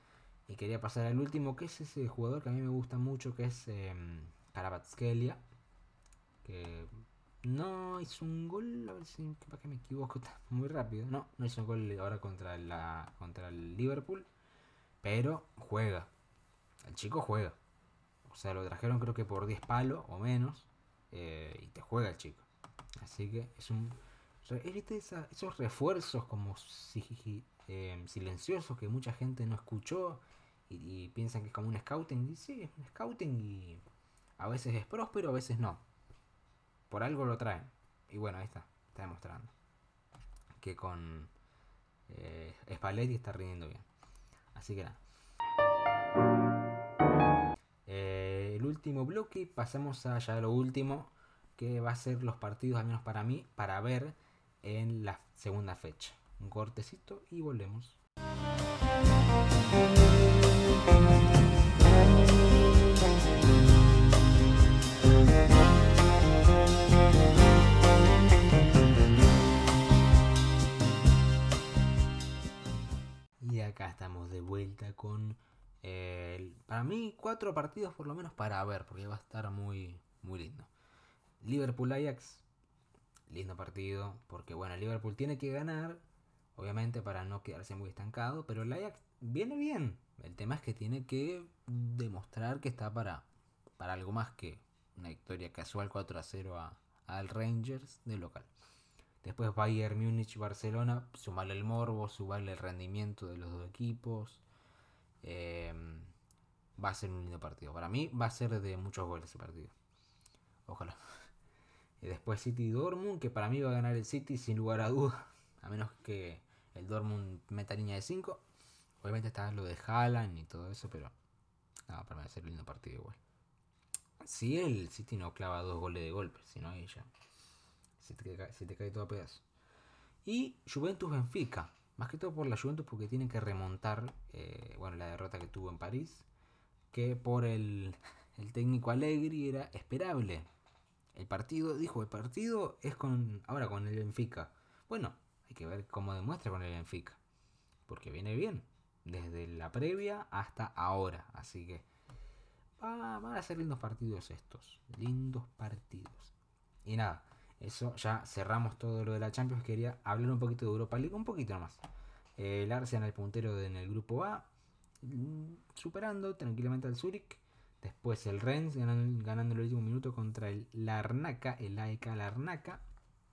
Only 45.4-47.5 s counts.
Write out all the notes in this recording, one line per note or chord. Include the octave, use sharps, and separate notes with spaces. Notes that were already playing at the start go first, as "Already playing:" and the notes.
Already playing: A#5
D5
F5
A#2 F#3 A#3 D4
D#2 D3 F3 B3 D#4 F#5
G#5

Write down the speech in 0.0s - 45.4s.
Y quería pasar al último, que es ese jugador que a mí me gusta mucho, que es eh. Que no hizo un gol, a ver si capaz que me equivoco muy rápido. No, no hizo un gol ahora contra, contra el Liverpool. Pero juega. El chico juega. O sea, lo trajeron creo que por 10 palos o menos. Eh, y te juega el chico. Así que es un... esos refuerzos como eh, silenciosos que mucha gente no escuchó y, piensan que es como un scouting. Y sí, es un scouting y a veces es próspero, a veces no. Por algo lo traen. Y bueno, ahí está, está demostrando. Que con eh, Spalletti está rindiendo bien. Así que nada.